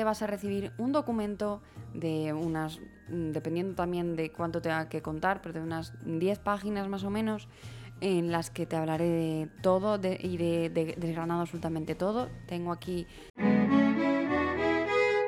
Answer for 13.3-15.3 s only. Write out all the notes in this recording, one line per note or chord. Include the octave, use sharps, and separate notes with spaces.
F#2 D3 G#3 B3
A3 C#4
C#4 E4
E2 B2 D4 F#4
E4 G#4
G#4 B4